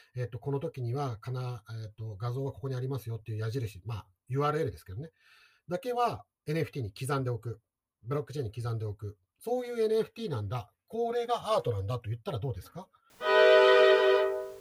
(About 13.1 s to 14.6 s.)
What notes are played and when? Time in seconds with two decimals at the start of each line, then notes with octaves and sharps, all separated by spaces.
13.23 G4 A4 B4 D#5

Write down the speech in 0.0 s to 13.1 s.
えっ、と、この時にはかな、えっ、と、画像はここにありますよっていう矢印、まあ、URL ですけどね。だけは NFT に刻んでおく。ブロックチェーンに刻んでおく。そういう NFT なんだ。これがアートなんだと言ったらどうですか？